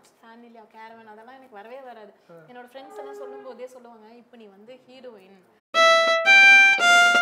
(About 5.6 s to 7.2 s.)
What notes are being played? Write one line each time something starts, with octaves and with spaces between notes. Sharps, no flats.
E5
G5
F5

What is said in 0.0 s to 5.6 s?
ஃபேன் இல்லையா கேரவன் அதெல்லாம் எனக்கு வரவே வராது. என்னோட ஃப்ரெண்ட்ஸ் எல்லாம் சொல்லும் போதே சொல்லுவாங்க இப்போ நீ வந்து ஹீரோயின்